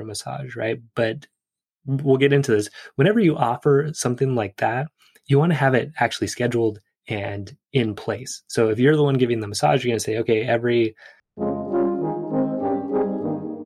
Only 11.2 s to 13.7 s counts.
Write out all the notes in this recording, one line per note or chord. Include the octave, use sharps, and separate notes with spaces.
F2 C#3 F3 G#3
G3 C#4 F4
D#3 G#3 D#4 G#4
D#3 G#3 C4
G2 G3 C#4 G4
G3 C4 D#4 G#4
G2 D#3 A#3 D#4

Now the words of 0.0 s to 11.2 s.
massage? Right. But we'll get into this. Whenever you offer something like that, you want to have it actually scheduled and in place. So if you're the one giving the massage, you're going to say, okay, every